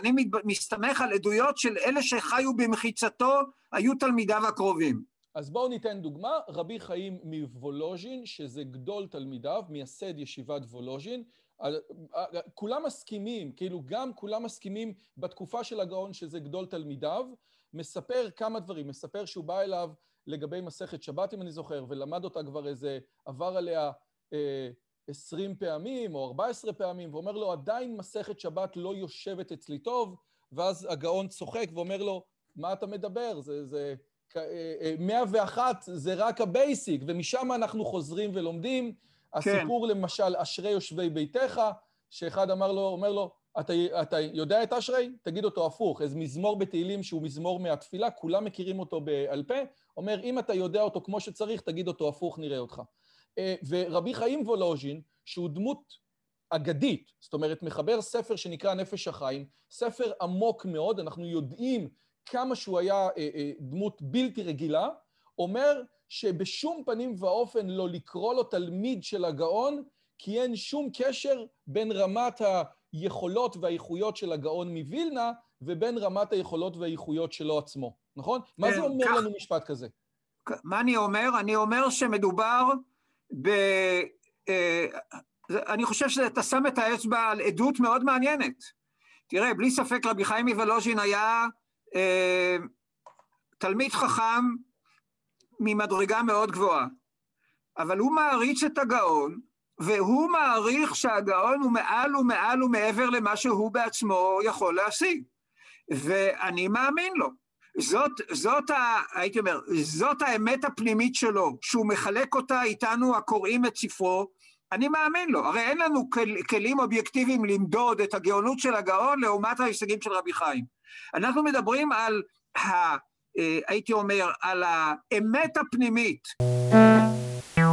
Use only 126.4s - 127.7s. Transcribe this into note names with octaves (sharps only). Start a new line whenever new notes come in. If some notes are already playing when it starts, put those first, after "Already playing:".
Already playing: B2
A3
E3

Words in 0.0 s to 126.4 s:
אני מסתמך על עדויות של אלה שחיו במחיצתו, היו תלמידיו הקרובים. אז בואו ניתן דוגמה, רבי חיים מוולוז'ין, שזה גדול תלמידיו, מייסד ישיבת וולוז'ין, כולם מסכימים, כאילו גם כולם מסכימים בתקופה של הגאון שזה גדול תלמידיו, מספר כמה דברים, מספר שהוא בא אליו לגבי מסכת שבת, אם אני זוכר, ולמד אותה כבר איזה, עבר עליה אה, 20 פעמים או 14 פעמים, ואומר לו, עדיין מסכת שבת לא יושבת אצלי טוב, ואז הגאון צוחק ואומר לו, מה אתה מדבר? זה, זה, 101 אה, אה, זה רק ה basic, ומשם אנחנו חוזרים ולומדים. כן. הסיפור למשל, אשרי יושבי ביתך, שאחד אמר לו, אומר לו, אתה, אתה יודע את אשרי? תגיד אותו הפוך, איזה מזמור בתהילים שהוא מזמור מהתפילה, כולם מכירים אותו בעל פה, אומר, אם אתה יודע אותו כמו שצריך, תגיד אותו הפוך, נראה אותך. אה, ורבי חיים וולוז'ין, שהוא דמות אגדית, זאת אומרת, מחבר ספר שנקרא נפש החיים, ספר עמוק מאוד, אנחנו יודעים כמה שהוא היה אה, אה, דמות בלתי רגילה, אומר שבשום פנים ואופן לא לקרוא לו תלמיד של הגאון, כי אין שום קשר בין רמת היכולות והאיכויות של הגאון מווילנה ובין רמת היכולות והאיכויות שלו עצמו, נכון? מה זה אומר לנו משפט כזה? מה אני אומר? אני אומר שמדובר ב... אני חושב שאתה שם את האצבע על עדות מאוד מעניינת. תראה, בלי ספק רבי חיים מוולוז'ין היה אה, תלמיד חכם ממדרגה מאוד גבוהה, אבל הוא מעריץ את הגאון, והוא מעריך שהגאון הוא מעל ומעל ומעבר למה שהוא בעצמו יכול להשיג. ואני מאמין לו. זאת, זאת ה, הייתי אומר, זאת האמת הפנימית שלו, שהוא מחלק אותה איתנו הקוראים את ספרו, אני מאמין לו, הרי אין לנו כל, כלים אובייקטיביים למדוד את הגאונות של הגאון לעומת ההישגים של רבי חיים. אנחנו מדברים על, ה, אה, הייתי אומר, על האמת הפנימית,